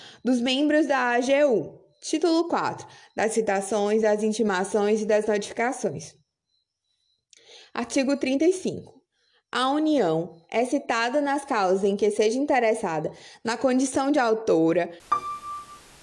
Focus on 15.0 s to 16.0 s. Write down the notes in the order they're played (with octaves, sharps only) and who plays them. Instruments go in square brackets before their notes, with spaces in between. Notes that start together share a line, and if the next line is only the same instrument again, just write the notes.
[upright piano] D6